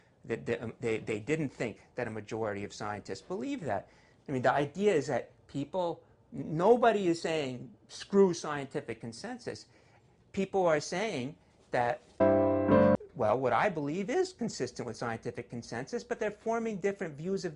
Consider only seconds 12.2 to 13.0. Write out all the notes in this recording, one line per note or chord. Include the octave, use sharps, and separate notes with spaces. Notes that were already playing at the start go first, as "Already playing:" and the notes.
Already playing: G2 G3 E4 C5 E5
G2 D3 A3 D4 C5